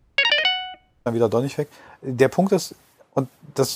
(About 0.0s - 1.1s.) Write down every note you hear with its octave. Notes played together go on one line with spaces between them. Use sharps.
C#5
A#5
D5
D#5
F#5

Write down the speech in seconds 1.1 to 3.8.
dann wieder doch nicht weg. Der Punkt ist, und das